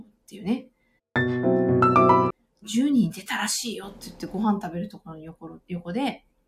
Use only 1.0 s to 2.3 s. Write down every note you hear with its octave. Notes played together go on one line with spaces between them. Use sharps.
B2 A6
F#3 C4 E4
B2
E6
F#3 C4 E4 D6
B5